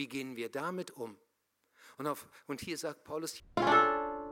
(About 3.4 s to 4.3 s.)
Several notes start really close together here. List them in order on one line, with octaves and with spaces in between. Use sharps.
F4 C#4 D4 A4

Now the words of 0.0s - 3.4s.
wie gehen wir damit um? Und, auf, und hier sagt Paulus,